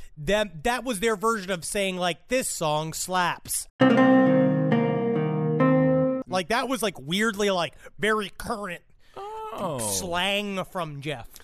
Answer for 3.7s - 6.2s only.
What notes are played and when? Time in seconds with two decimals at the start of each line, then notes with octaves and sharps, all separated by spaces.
3.81 C2 C4
3.90 A#3
3.97 C4
4.26 D#3
4.71 C2 A#3
5.16 D#3
5.60 D#2 C4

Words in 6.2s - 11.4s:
Like that was like weirdly like very current slang from Gef.